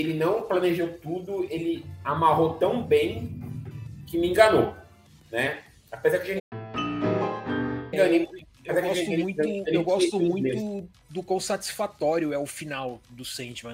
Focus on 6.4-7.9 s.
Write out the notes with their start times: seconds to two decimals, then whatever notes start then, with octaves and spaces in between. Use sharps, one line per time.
6.52 A2
6.74 A#1 D3 D#6 E7 F#7
7.01 A2 D#3 E3 F#3 G3 D#4
7.21 G#4 C5 G5
7.45 D#1 G2 B2 A4 A5 G6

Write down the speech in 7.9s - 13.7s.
enganei é, eu gosto muito, eu gosto muito do quão satisfatório é o final do Sandman,